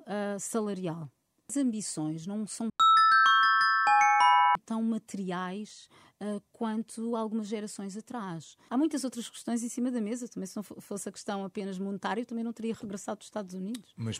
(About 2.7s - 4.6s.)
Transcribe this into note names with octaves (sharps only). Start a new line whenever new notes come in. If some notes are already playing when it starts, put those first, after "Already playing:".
E6
A6
G6
C#6
A6
A6
G#5
C#7
B5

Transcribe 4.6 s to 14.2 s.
tão materiais uh, quanto algumas gerações atrás. Há muitas outras questões em cima da mesa. Também, se não fosse a questão apenas monetária, eu também não teria regressado dos Estados Unidos. Mas